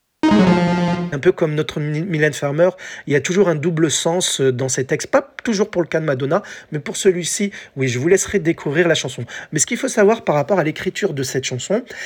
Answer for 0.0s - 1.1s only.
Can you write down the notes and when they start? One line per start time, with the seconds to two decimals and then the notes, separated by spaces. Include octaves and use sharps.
0.23 D#4
0.31 G#3
0.39 F#3
0.47 F3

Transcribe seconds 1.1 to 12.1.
un peu comme notre Mylène Farmer, il y a toujours un double sens euh, dans ces textes, pas toujours pour le cas de Madonna, mais pour celui-ci, oui, je vous laisserai découvrir la chanson. Mais ce qu'il faut savoir par rapport à l'écriture de cette chanson,